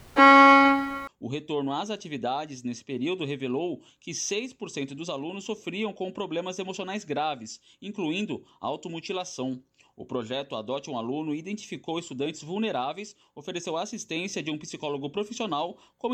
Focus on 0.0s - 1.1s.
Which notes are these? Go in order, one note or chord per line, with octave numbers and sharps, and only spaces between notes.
C#4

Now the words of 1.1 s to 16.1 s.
O retorno às atividades nesse período revelou que 6% dos alunos sofriam com problemas emocionais graves, incluindo automutilação. O projeto Adote um Aluno identificou estudantes vulneráveis, ofereceu assistência de um psicólogo profissional, como